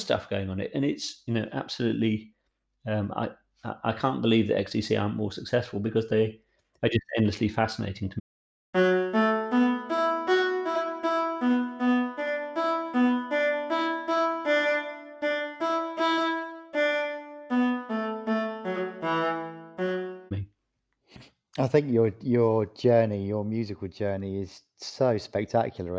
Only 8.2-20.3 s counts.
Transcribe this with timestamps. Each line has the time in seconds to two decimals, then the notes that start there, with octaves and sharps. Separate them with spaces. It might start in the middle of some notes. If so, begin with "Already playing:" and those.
8.75 F#3
9.14 A3
9.52 B3
9.90 E4
10.28 F#4
10.66 E4
11.04 E4
11.41 B3
11.80 B3
12.18 D4
12.57 E4
12.95 B3
13.32 D4
13.70 E4
14.08 E4
14.46 D4
15.23 D4
15.61 E4
15.99 E4
16.75 D4
17.51 B3
17.90 A3
18.27 A3
18.66 F#3
19.03 E3
19.79 F#3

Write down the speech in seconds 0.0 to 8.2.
stuff going on it, and it's you know absolutely. Um, I I can't believe that XTC aren't more successful because they are just endlessly fascinating to